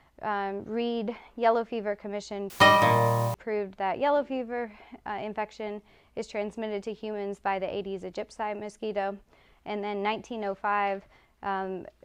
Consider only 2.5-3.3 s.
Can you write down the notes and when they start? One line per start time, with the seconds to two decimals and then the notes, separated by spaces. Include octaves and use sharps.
2.60 G3 D#5
2.82 A#2